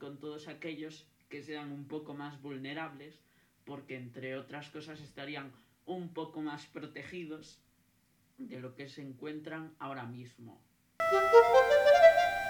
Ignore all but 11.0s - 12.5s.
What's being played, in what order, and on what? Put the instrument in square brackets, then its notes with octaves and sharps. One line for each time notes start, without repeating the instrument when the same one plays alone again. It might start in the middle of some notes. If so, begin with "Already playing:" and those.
Already playing: [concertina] E5
[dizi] G4
A#4
[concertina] F5
[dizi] C5 [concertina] G5
[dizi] D5
D5
F5
E5
F5